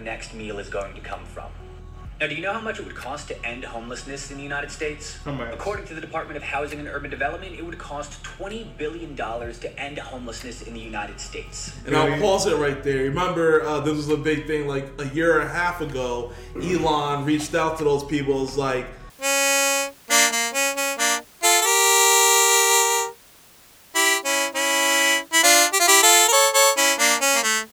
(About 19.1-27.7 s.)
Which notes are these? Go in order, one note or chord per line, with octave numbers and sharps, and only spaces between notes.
C#4
A#3 D4
A#3
C#4
C#4
A#3 D4
F4 A4
A4
G4 A#4
E4 G4
C#4 E4
C#4 E4
E4
D4 F4
G4
F4
E4 G4
F4 A4
A#4
A4 C#5
A4 C#5
C#4 E4
A#3 D4
C#4
A#3
A3